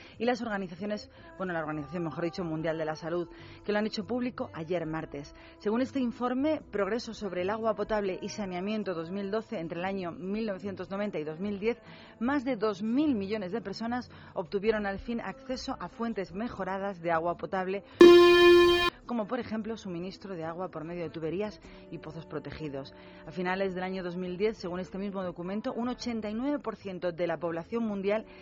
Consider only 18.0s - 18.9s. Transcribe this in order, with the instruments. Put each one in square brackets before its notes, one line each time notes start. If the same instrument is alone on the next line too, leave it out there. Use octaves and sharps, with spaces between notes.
[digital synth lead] F4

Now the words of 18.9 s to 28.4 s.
como por ejemplo suministro de agua por medio de tuberías y pozos protegidos. A finales del año 2010, según este mismo documento, un 89% de la población mundial,